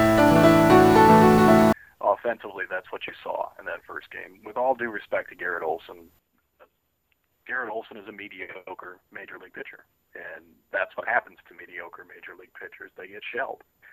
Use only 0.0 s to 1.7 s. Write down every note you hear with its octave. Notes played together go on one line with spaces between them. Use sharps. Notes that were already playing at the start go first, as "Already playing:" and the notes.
Already playing: A2 E4
D4
E3
A3
E4
A2 F#4
A4
E3 A3
F#4
F#4
A2 E4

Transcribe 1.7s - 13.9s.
offensively, that's what you saw in that first game. With all due respect to Garrett Olson, Garrett Olson is a mediocre major league pitcher, and that's what happens to mediocre major league pitchers. They get shelled.